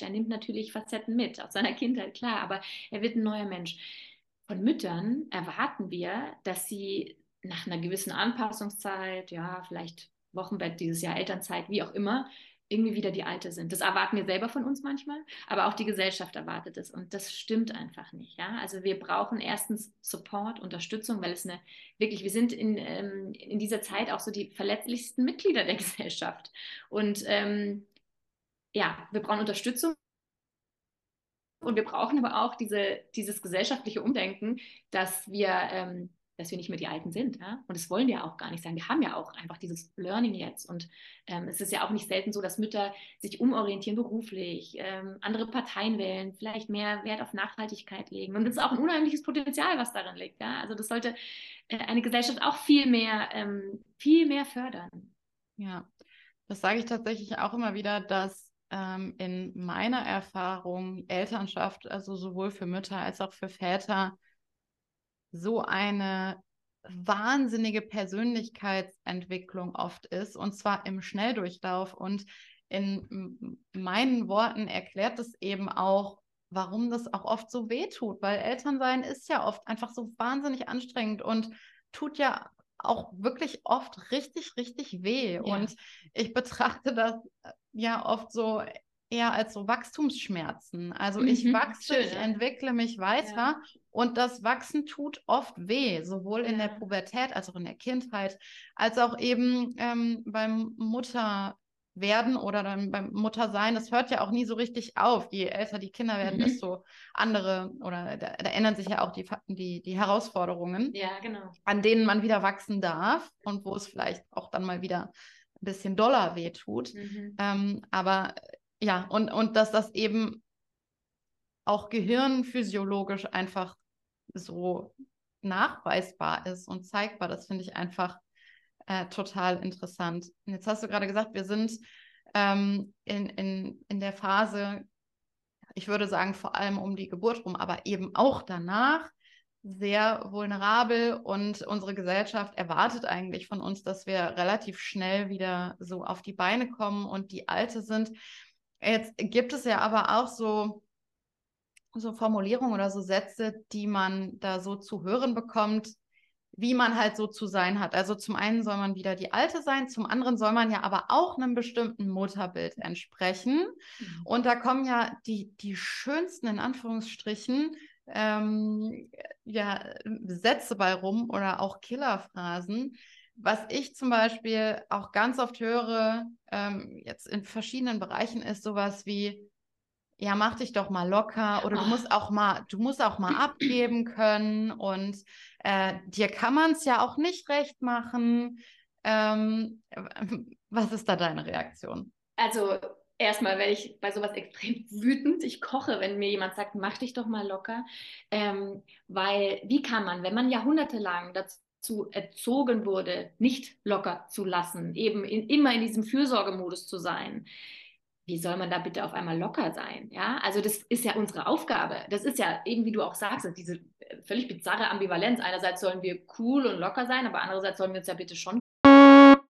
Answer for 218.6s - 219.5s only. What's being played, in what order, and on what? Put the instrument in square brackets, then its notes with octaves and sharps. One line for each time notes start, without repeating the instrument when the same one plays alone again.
[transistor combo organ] C#4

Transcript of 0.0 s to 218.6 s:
Er nimmt natürlich Facetten mit aus seiner Kindheit, klar, aber er wird ein neuer Mensch. Von Müttern erwarten wir, dass sie nach einer gewissen Anpassungszeit, ja, vielleicht Wochenbett, dieses Jahr Elternzeit, wie auch immer, irgendwie wieder die Alte sind. Das erwarten wir selber von uns manchmal, aber auch die Gesellschaft erwartet es und das stimmt einfach nicht. Ja, also wir brauchen erstens Support, Unterstützung, weil es eine wirklich, wir sind in, ähm, in dieser Zeit auch so die verletzlichsten Mitglieder der Gesellschaft und ähm, ja, wir brauchen Unterstützung. Und wir brauchen aber auch diese, dieses gesellschaftliche Umdenken, dass wir ähm, dass wir nicht mehr die Alten sind. Ja? Und das wollen wir auch gar nicht sein. Wir haben ja auch einfach dieses Learning jetzt. Und ähm, es ist ja auch nicht selten so, dass Mütter sich umorientieren beruflich, ähm, andere Parteien wählen, vielleicht mehr Wert auf Nachhaltigkeit legen. Und das ist auch ein unheimliches Potenzial, was darin liegt. Ja? Also das sollte äh, eine Gesellschaft auch viel mehr, ähm, viel mehr fördern. Ja, das sage ich tatsächlich auch immer wieder, dass ähm, in meiner Erfahrung Elternschaft, also sowohl für Mütter als auch für Väter, so eine wahnsinnige Persönlichkeitsentwicklung oft ist, und zwar im Schnelldurchlauf. Und in meinen Worten erklärt es eben auch, warum das auch oft so weh tut, weil Elternsein ist ja oft einfach so wahnsinnig anstrengend und tut ja auch wirklich oft richtig, richtig weh. Ja. Und ich betrachte das ja oft so eher als so Wachstumsschmerzen. Also mhm, ich wachse, schön, ich ja. entwickle mich weiter ja. und das Wachsen tut oft weh, sowohl ja. in der Pubertät als auch in der Kindheit, als auch eben ähm, beim Mutterwerden oder dann beim Muttersein. Das hört ja auch nie so richtig auf. Je älter die Kinder werden, mhm. desto andere oder da, da, ändern sich ja auch die, die, die Herausforderungen, ja, genau. an denen man wieder wachsen darf und wo es vielleicht auch dann mal wieder ein bisschen doller wehtut. Mhm. Ähm, aber ja, und, und dass das eben auch gehirnphysiologisch einfach so nachweisbar ist und zeigbar, das finde ich einfach äh, total interessant. Und jetzt hast du gerade gesagt, wir sind ähm, in, in, in der Phase, ich würde sagen, vor allem um die Geburt rum, aber eben auch danach sehr vulnerabel und unsere Gesellschaft erwartet eigentlich von uns, dass wir relativ schnell wieder so auf die Beine kommen und die Alte sind. Jetzt gibt es ja aber auch so, so Formulierungen oder so Sätze, die man da so zu hören bekommt, wie man halt so zu sein hat. Also zum einen soll man wieder die Alte sein, zum anderen soll man ja aber auch einem bestimmten Mutterbild entsprechen. Mhm. Und da kommen ja die, die schönsten, in Anführungsstrichen, ähm, ja, Sätze bei rum oder auch Killerphrasen. Was ich zum Beispiel auch ganz oft höre, ähm, jetzt in verschiedenen Bereichen, ist sowas wie, ja, mach dich doch mal locker oder du musst auch mal, du musst auch mal abgeben können und äh, dir kann man es ja auch nicht recht machen. Ähm, was ist da deine Reaktion? Also erstmal werde ich bei sowas extrem wütend. Ich koche, wenn mir jemand sagt, mach dich doch mal locker. Ähm, weil wie kann man, wenn man jahrhundertelang dazu zu erzogen wurde, nicht locker zu lassen, eben in, immer in diesem Fürsorgemodus zu sein. Wie soll man da bitte auf einmal locker sein? Ja, also das ist ja unsere Aufgabe. Das ist ja eben, wie du auch sagst, diese völlig bizarre Ambivalenz. Einerseits sollen wir cool und locker sein, aber andererseits sollen wir uns ja bitte schon